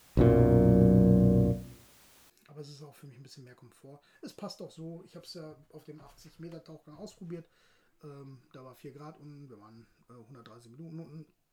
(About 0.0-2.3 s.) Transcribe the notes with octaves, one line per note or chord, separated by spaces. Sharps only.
B1 F#2 A#2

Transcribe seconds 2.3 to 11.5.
Aber es ist auch für mich ein bisschen mehr Komfort. Es passt auch so. Ich habe es ja auf dem 80 Meter Tauchgang ausprobiert. Ähm, da war 4 Grad unten, wir waren äh, 130 Minuten unten